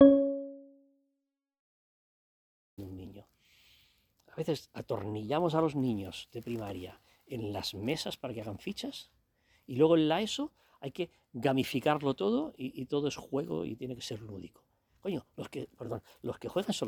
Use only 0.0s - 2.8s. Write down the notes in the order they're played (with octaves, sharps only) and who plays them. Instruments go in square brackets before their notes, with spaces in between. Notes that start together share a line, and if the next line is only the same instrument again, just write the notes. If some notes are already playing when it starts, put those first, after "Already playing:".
[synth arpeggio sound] C#4 C#5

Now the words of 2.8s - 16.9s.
de un niño. A veces atornillamos a los niños de primaria en las mesas para que hagan fichas y luego en la ESO hay que gamificarlo todo y, y todo es juego y tiene que ser lúdico. Coño, los que, perdón, los que juegan son